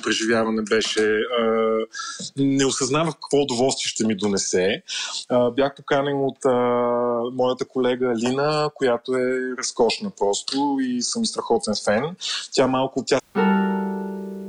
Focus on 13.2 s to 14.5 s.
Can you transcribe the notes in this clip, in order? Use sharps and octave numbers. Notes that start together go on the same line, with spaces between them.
G3 E4 F#4 A4 A#4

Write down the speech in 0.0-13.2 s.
преживяване беше... А, не осъзнавах какво удоволствие ще ми донесе. А, бях поканен от а, моята колега Алина, която е разкошна просто и съм страхотен фен. Тя малко, тя